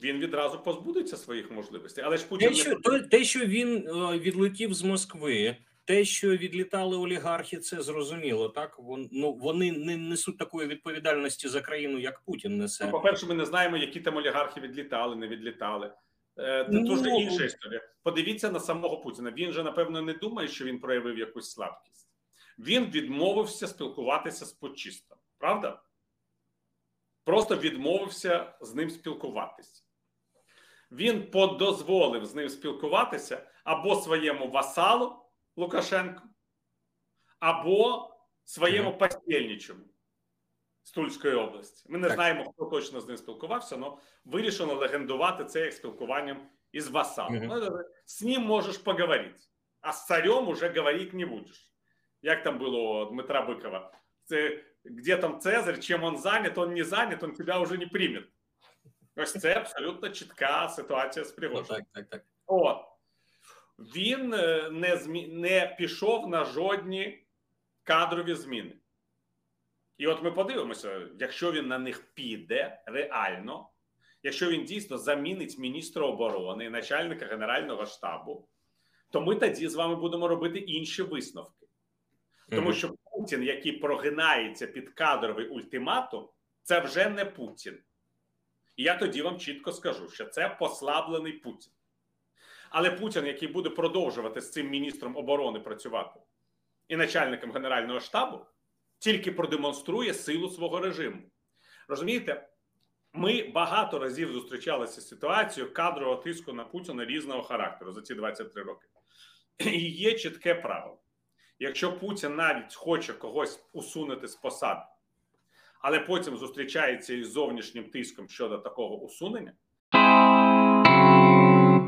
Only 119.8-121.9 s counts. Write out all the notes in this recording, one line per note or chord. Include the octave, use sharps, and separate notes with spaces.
G#3 C4 E4 G#4 C5
C#3 F#3 C4 E4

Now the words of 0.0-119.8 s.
він відразу позбудеться своїх можливостей. Але ж Путін те, що, те, що він е, відлетів з Москви, те, що відлітали олігархи, це зрозуміло. Так Вон, ну, вони не несуть такої відповідальності за країну, як Путін несе. Ну, По перше, ми не знаємо, які там олігархи відлітали, не відлітали. Е, це ну, дуже інша історія. Подивіться на самого Путіна. Він же напевно не думає, що він проявив якусь слабкість. Він відмовився спілкуватися з Почистом. Правда? Просто відмовився з ним спілкуватися. Він подозволив з ним спілкуватися або своєму васалу. Лукашенко або своєму постільничому з Тульської області. Ми не так. знаємо, хто точно з ним спілкувався, але вирішено легендувати це як спілкуванням із васалом. Mm-hmm. З ним можеш поговорити, а з царем уже говорити не будеш. Як там було у Дмитра Бикова? Це где там Цезарь, чим він зайнят, він не зайнят, він тебе вже не прийме. Ось це абсолютно чітка ситуація з. Ну, так, так, так. От він е, не змі... не пішов на жодні кадрові зміни. І от ми подивимося, якщо він на них піде реально, якщо він дійсно замінить міністра оборони, начальника Генерального штабу, то ми тоді з вами будемо робити інші висновки. Тому що Путін, який прогинається під кадровий ультиматум, це вже не Путін. І я тоді вам чітко скажу, що це послаблений Путін. Але Путін, який буде продовжувати з цим міністром оборони працювати і начальником Генерального штабу, тільки продемонструє силу свого режиму. Розумієте, ми багато разів зустрічалися з ситуацією кадрового тиску на Путіна різного характеру за ці 23 роки. І є чітке правило. Якщо Путін навіть хоче когось усунути з посади, але потім зустрічається із зовнішнім тиском щодо такого усунення.